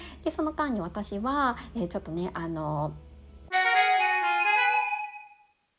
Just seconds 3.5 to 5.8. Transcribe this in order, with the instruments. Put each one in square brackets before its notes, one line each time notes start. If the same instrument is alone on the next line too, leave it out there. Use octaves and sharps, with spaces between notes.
[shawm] F#4 [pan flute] F#5
[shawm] A#4
[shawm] G#4 [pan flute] F#5
[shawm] F#4 [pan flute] G#5
[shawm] F4
G#4
B4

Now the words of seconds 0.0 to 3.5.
でその間に私は、えー、ちょっとねあの